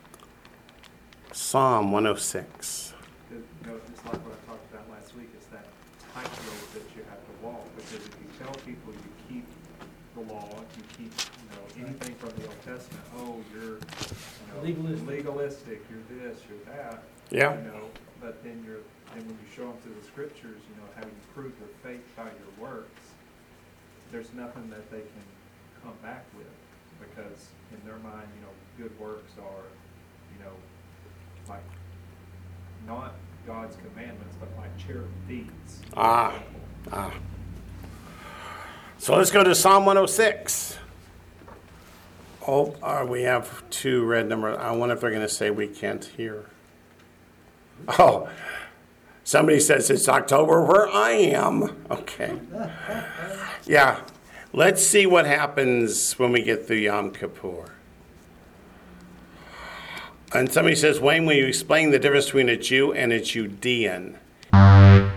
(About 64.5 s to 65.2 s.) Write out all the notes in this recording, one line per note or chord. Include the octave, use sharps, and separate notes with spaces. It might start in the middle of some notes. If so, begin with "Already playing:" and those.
G2